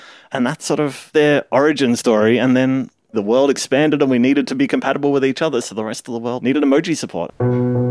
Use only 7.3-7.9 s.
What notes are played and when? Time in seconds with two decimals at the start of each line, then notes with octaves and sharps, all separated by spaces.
7.40 B2
7.75 B2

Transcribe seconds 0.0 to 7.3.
and that's sort of their origin story. And then the world expanded and we needed to be compatible with each other. So the rest of the world needed emoji support.